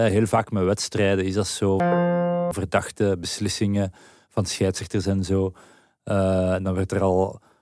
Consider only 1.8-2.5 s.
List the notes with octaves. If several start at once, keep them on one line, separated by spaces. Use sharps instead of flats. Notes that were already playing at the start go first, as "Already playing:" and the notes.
Already playing: F3 F5
F3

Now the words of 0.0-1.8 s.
Hè. Heel vaak met wedstrijden is dat zo.